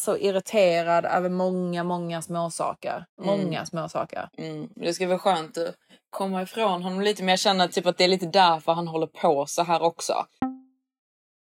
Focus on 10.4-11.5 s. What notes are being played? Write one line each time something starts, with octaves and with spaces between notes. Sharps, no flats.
C4